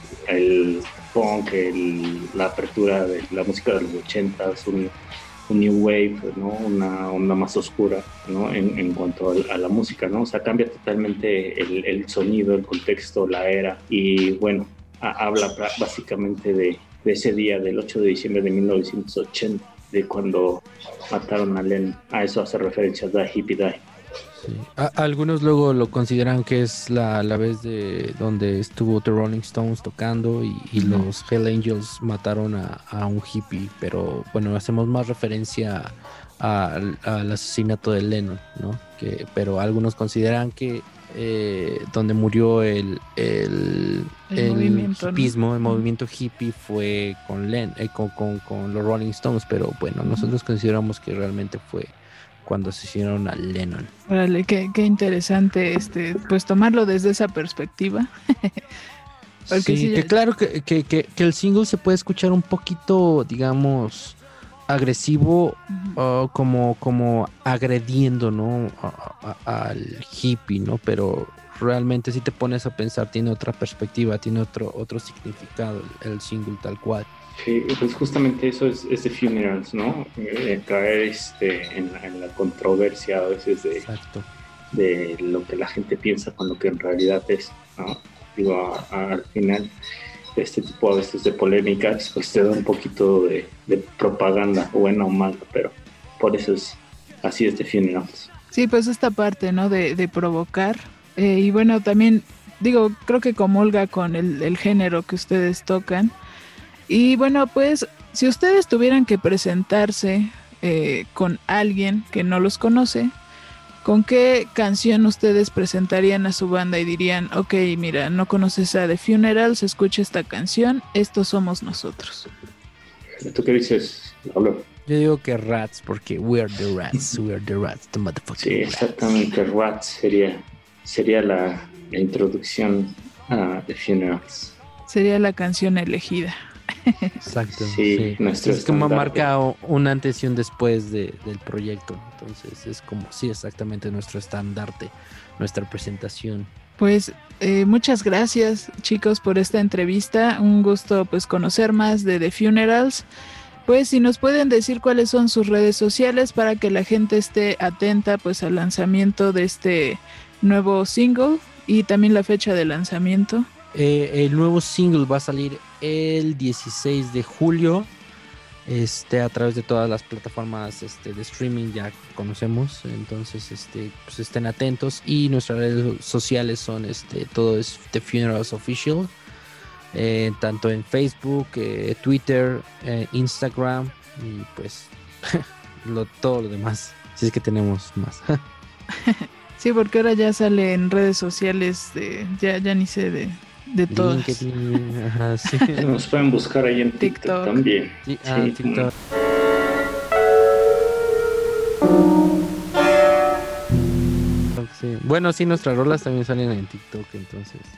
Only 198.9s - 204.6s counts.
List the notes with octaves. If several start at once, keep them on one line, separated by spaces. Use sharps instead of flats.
D3 F#3 G#3 A3 C4 C#4
A4 C#5 E5 F#5
A#4
A4
F3 F#3 D4 D#4
F#3 D4 F4
E1 B2 F3